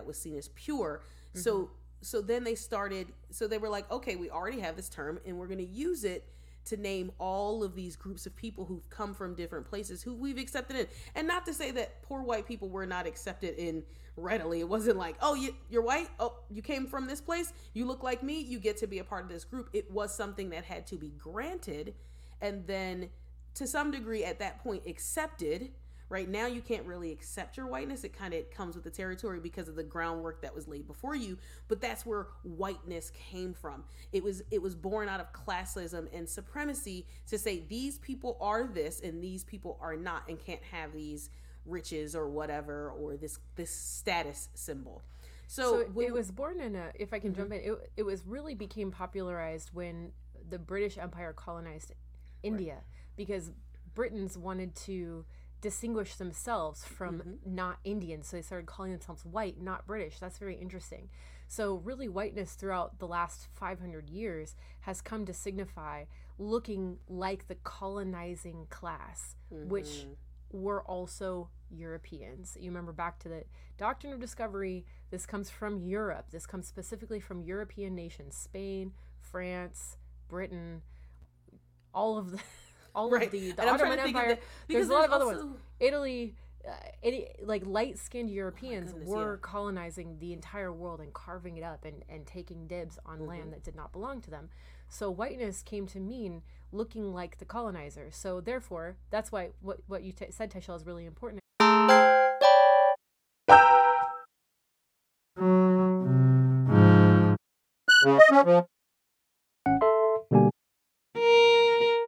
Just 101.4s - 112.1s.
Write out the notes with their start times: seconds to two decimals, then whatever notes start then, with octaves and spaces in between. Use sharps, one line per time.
101.60 A3 G#4 A5 A#5 C6 E6
101.89 C5 G5 F6 G#6 C7
102.41 C#5 D5 G5 B5
103.48 B4 G5 A#5 E6 G6
105.38 F#3
106.02 C3
106.68 G#2 F3
107.89 F#6
108.03 C#3
108.18 D#5
108.31 C#4
108.45 F3
109.66 G#1 C#4 F#5
109.81 A4 E5 C6
110.31 B2 D3 G3 A#3 G4 G#5
111.19 A#4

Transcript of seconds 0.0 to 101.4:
was seen as pure mm-hmm. so so then they started so they were like okay we already have this term and we're going to use it to name all of these groups of people who've come from different places who we've accepted in. And not to say that poor white people were not accepted in readily. It wasn't like, oh, you, you're white. Oh, you came from this place. You look like me. You get to be a part of this group. It was something that had to be granted and then to some degree at that point accepted right now you can't really accept your whiteness it kind of comes with the territory because of the groundwork that was laid before you but that's where whiteness came from it was it was born out of classism and supremacy to say these people are this and these people are not and can't have these riches or whatever or this this status symbol so, so it was born in a if i can mm-hmm. jump in it, it was really became popularized when the british empire colonized india right. because britons wanted to distinguish themselves from mm-hmm. not Indians. So they started calling themselves white, not British. That's very interesting. So, really, whiteness throughout the last 500 years has come to signify looking like the colonizing class, mm-hmm. which were also Europeans. You remember back to the Doctrine of Discovery, this comes from Europe. This comes specifically from European nations Spain, France, Britain, all of the all right. of the, the Ottoman Empire. The, there's a lot of also... other ones. Italy, uh, any, like light skinned Europeans oh goodness, were yeah. colonizing the entire world and carving it up and, and taking dibs on mm-hmm. land that did not belong to them. So whiteness came to mean looking like the colonizer. So therefore, that's why what what you t- said, Tashel, is really important.